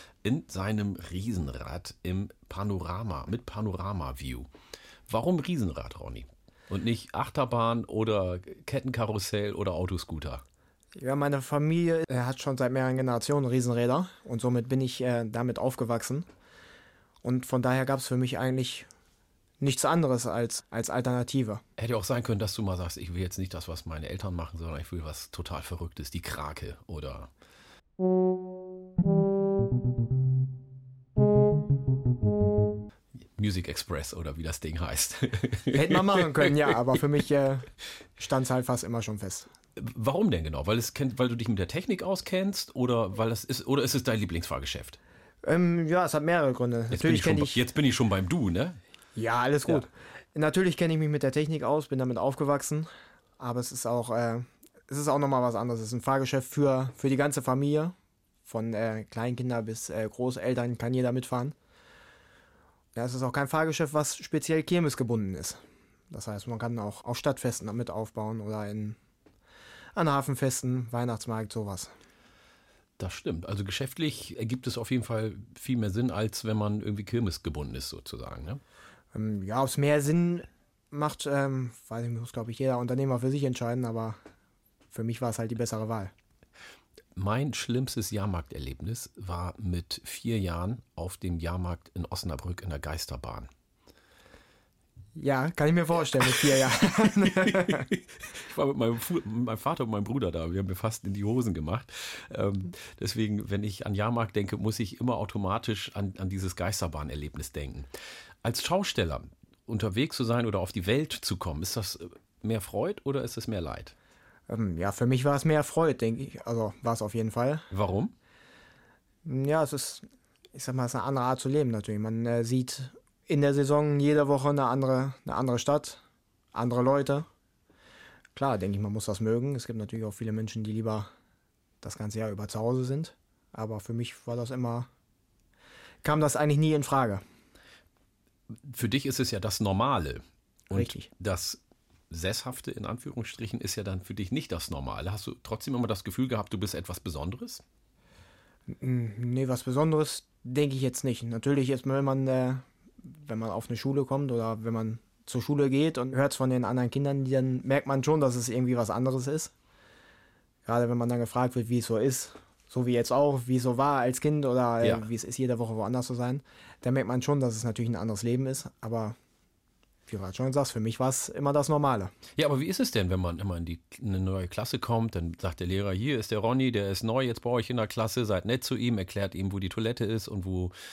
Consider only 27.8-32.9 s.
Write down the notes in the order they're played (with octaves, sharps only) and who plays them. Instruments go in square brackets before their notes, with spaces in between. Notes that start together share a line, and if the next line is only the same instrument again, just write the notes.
[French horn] F#3
[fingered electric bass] F3
[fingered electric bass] E3 [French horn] G3
[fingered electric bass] A#2
B2
B2
A#2
C3
[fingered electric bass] C3 [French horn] G#3
[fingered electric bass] C3
D3
C#3
C3
B2
[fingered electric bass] G#2 [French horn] G#3
[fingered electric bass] G2
G#2